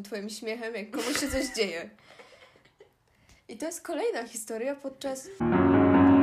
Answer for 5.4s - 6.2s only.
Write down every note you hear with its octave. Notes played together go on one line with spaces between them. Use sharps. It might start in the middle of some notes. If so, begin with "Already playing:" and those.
Already playing: D#2 A#2 D#3 A#3
F#2 F#3
G#2 G#3
F#2 F#3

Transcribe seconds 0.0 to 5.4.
twoim śmiechem, jak komuś się coś dzieje. I to jest kolejna historia podczas